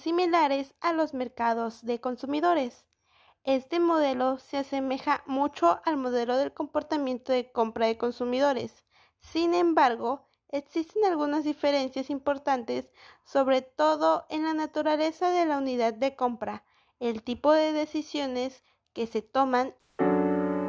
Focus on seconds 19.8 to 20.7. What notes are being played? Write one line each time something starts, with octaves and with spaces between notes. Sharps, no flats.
F#2 F#3 D4 F#4 A4